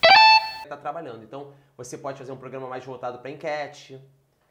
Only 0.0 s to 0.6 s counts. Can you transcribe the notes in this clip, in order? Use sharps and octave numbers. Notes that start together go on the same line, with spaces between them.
E5
G5
A5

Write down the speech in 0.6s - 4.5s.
que tá trabalhando. Então você pode fazer um programa mais voltado para enquete.